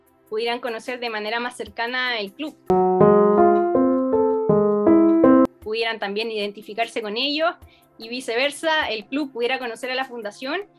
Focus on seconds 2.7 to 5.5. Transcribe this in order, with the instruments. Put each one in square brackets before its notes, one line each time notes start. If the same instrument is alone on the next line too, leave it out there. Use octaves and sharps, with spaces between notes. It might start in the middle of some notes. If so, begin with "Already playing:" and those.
Already playing: [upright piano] F#3
G#3
F4
C4
A4
G#3
E4
C4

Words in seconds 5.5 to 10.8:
pudieran también identificarse con ellos y viceversa, el club pudiera conocer a la fundación